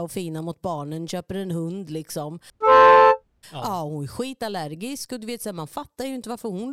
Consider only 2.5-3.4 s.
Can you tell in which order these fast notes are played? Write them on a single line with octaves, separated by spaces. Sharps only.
A4 C5 A5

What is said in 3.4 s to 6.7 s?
Ja, hon är skitallergisk och du vet så här, man fattar ju inte varför hon